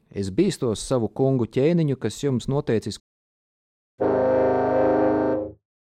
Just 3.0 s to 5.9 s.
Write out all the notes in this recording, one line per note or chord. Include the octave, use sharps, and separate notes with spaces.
D#2 G#2 C3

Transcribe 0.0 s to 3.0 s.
Es bīstos savu kungu ķēniņu, kas jums noteicis,